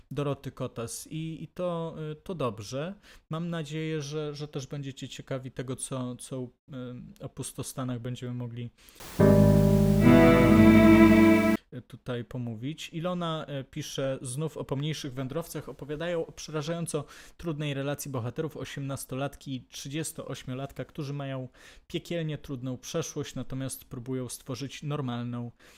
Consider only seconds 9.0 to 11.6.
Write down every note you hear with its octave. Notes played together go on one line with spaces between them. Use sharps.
G#1 G3 G#3
B2 B3 E4
G2 A3 E4